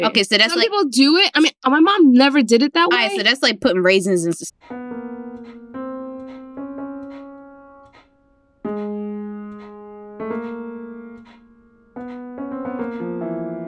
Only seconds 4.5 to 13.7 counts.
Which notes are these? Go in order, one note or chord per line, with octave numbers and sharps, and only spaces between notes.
B3
A#3
C4
C#4
C#4
G#3
A3
A#3
B3
C#4
C4
B3
A#3
F3
E3